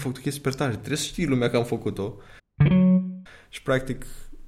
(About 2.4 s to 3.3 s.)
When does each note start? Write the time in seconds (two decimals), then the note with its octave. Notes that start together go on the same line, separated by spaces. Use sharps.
2.60 D3
2.66 E3
2.71 F#3